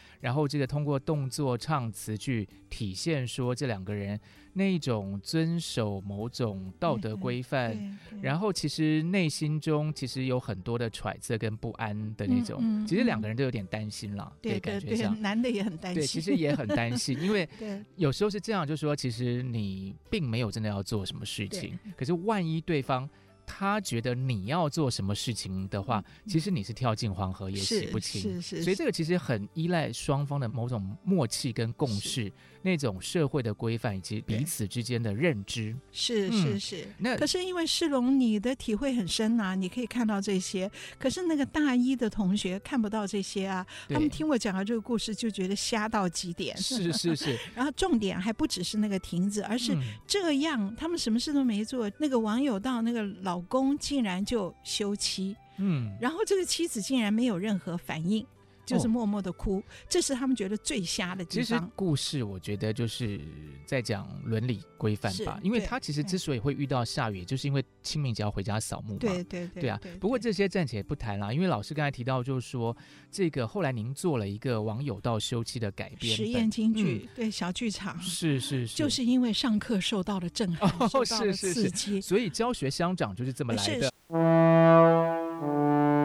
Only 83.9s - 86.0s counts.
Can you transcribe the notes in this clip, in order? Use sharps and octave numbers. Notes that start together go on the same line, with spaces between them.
E3
D3